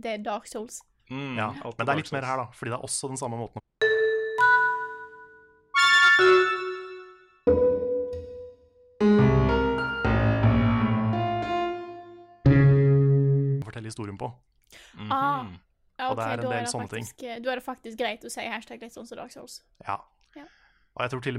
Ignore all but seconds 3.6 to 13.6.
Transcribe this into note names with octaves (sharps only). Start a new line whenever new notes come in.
A4
B5 F#6
C#6 F6 A6
F#4 E6
B4
G#3
C2
A#4
F6
A1
A#1
A2
F4
F4
C#3